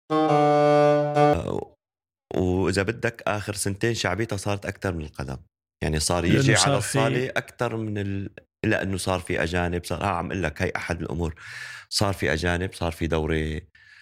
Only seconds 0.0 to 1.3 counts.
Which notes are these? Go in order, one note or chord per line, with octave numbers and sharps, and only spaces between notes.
D#3
D3
D3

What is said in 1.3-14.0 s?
وإذا بدك آخر سنتين شعبيتها صارت أكثر من القدم. يعني صار يجي صار على الصالة أكثر من ال... لأنه صار في أجانب صار آه عم أقول لك هي أحد الأمور. صار في أجانب صار في دوري